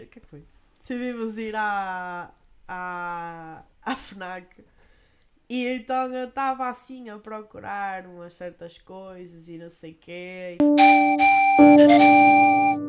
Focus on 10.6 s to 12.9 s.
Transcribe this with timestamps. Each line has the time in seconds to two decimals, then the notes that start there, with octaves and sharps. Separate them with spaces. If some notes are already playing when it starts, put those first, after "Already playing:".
Already playing: D4
10.78 G5
11.19 G5
11.59 D4
11.78 D5
11.88 F5
11.99 G5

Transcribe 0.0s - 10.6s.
O que é que foi? Decidimos ir à. à. à FNAC. E então eu estava assim a procurar umas certas coisas e não sei quê e